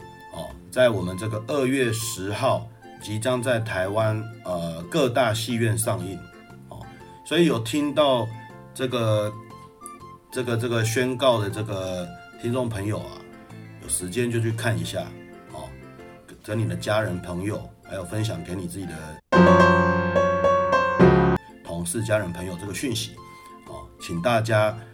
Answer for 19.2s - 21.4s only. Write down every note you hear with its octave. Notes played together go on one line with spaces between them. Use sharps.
F#2 F3 C5
C#5
C5
C#5
C#5
C5
C#2 C#3 F3 F#4